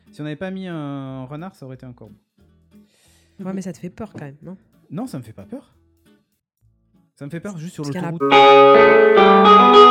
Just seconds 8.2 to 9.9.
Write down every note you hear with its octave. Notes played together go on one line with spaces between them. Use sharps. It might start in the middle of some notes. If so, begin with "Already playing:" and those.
Already playing: C#3
C#4 G#4
A3
G3 G4
G#4
B3
G#4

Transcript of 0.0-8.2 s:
Si on n'avait pas mis un renard, ça aurait été un corbeau. Ouais, mais ça te fait peur quand même, non? Non, ça me fait pas peur. Ça me fait peur juste sur Parce qu'il y en a l'autoroute.